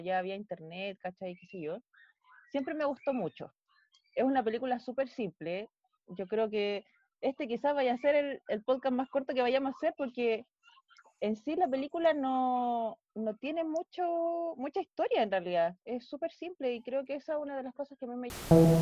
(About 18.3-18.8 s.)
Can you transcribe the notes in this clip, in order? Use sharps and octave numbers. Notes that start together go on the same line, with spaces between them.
E3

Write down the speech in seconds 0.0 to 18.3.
ya había internet, ¿cachai? ¿Qué sé yo? Siempre me gustó mucho. Es una película súper simple. Yo creo que este quizás vaya a ser el, el, podcast más corto que vayamos a hacer porque en sí la película no, no tiene mucho, mucha historia en realidad. Es súper simple y creo que esa es una de las cosas que más me